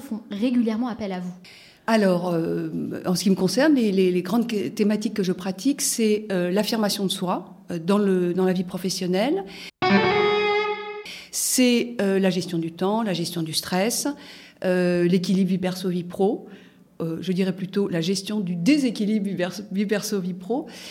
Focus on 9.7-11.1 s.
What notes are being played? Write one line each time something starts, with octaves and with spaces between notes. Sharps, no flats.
F#4
G3
A4
F#4
G#4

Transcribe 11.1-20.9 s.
c'est euh, la gestion du temps, la gestion du stress, euh, l'équilibre vie perso vie pro. je dirais plutôt la gestion du déséquilibre vie perso- vie perso vie pro.